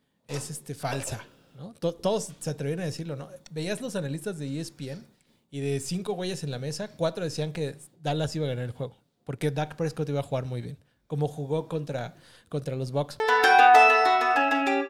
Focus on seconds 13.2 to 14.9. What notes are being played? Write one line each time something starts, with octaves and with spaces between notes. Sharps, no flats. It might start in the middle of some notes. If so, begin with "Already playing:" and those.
Already playing: A4
B3
F#4 G5
B3
A4 E5
B3
F#4
B3
C#4
C#4
G4